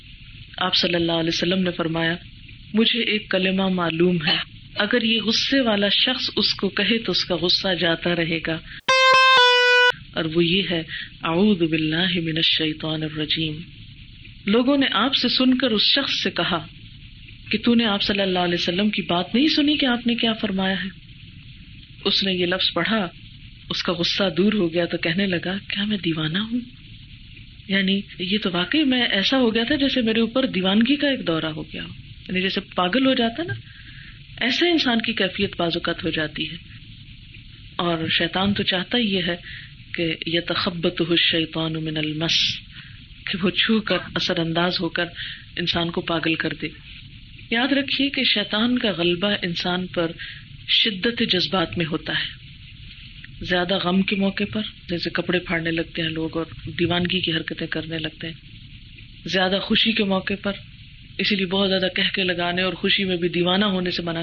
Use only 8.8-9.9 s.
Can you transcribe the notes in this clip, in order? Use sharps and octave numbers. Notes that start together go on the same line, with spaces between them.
C5
C5
B4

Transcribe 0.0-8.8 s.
آپ صلی اللہ علیہ وسلم نے فرمایا، مجھے ایک کلمہ معلوم ہے۔ اگر یہ غصے والا شخص اس کو کہے تو اس کا غصہ جاتا رہے گا۔